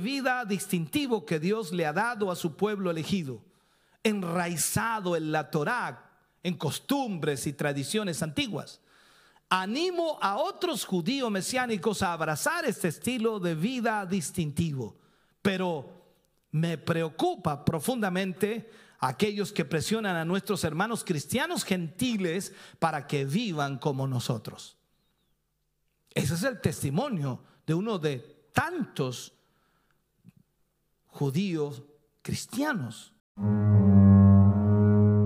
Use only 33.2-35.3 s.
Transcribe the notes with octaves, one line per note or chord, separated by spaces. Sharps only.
G#2
G2
G#2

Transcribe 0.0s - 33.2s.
vida distintivo que Dios le ha dado a su pueblo elegido, enraizado en la Torá, en costumbres y tradiciones antiguas. Animo a otros judíos mesiánicos a abrazar este estilo de vida distintivo, pero me preocupa profundamente aquellos que presionan a nuestros hermanos cristianos gentiles para que vivan como nosotros. Ese es el testimonio de uno de tantos judíos cristianos